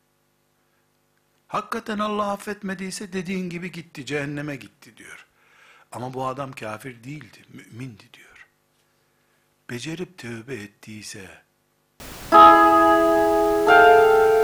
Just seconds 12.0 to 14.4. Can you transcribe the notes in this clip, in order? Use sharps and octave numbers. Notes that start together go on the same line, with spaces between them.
E4 G#4
A4 F5 G5